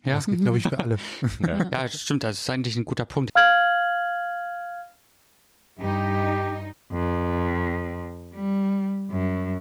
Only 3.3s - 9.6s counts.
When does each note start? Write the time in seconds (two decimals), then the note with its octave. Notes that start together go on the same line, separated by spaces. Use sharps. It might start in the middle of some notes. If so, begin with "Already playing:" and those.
3.35 F5 F6 G#6 F#7
5.79 G2 D#4 G4
6.92 F2
8.34 G3
9.11 F#2